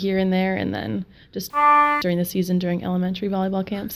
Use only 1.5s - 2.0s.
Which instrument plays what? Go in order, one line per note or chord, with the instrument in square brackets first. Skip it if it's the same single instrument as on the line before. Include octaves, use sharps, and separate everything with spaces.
[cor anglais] D4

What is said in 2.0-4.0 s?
during the season during elementary volleyball camps